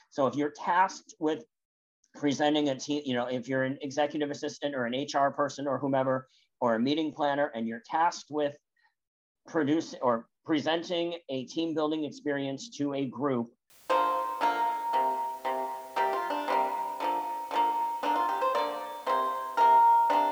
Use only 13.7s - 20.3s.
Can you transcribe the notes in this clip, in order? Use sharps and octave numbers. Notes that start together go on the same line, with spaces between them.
D3 F3 A#3 C5
D3 F3 A#3 A#4
C3 A#3
C3 A#3
C3 G3 A#3 G4
F4
D4
C3 G3 A#3
D3 F3 A#3
D3 F3 A#3
D3 A#3 D4
F4
G4
C5
D3 A#3 D5
C3 A#3 C5
C3 A#3 A#4
C3 A#3 D4